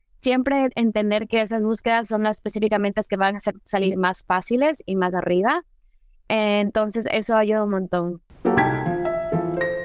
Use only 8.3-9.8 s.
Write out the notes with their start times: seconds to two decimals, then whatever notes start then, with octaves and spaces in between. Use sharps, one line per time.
8.45 F#3 A#3 F#4 G4 A4
8.57 C2 D#4 G5 A5 G#6 B6
8.86 F3
9.05 E5
9.32 E3 F3 A4
9.57 C5 A#6